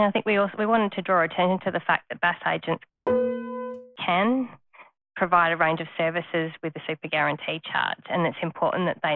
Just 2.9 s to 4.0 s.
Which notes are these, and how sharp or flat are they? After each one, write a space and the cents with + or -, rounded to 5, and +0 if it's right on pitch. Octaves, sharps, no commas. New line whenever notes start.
A#3 +0 B4 +25